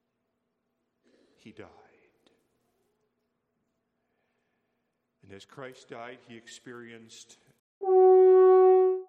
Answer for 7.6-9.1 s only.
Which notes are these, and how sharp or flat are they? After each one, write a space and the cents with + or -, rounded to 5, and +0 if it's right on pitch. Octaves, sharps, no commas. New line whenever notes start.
F#4 +15